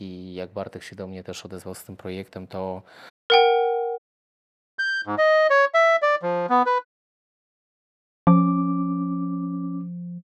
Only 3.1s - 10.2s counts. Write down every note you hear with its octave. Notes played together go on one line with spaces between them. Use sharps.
A#4 F#5 G5
G6
G#2
D#5
C#5
E5
D5
F3
B3
B4
F3 C#4 D6